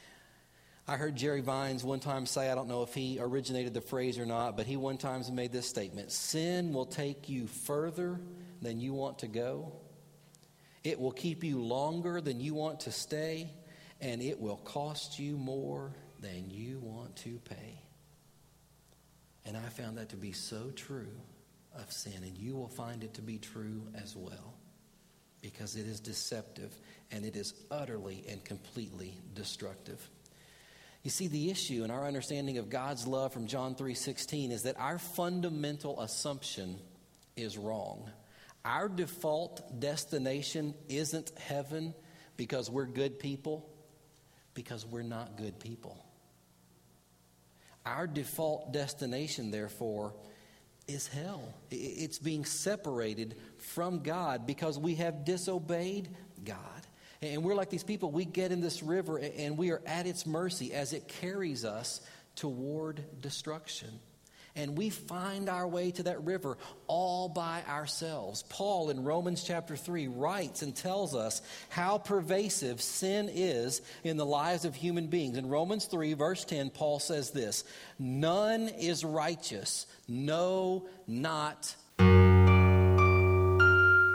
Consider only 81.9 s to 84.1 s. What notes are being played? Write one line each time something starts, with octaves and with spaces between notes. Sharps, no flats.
F#2
D5
D6
F6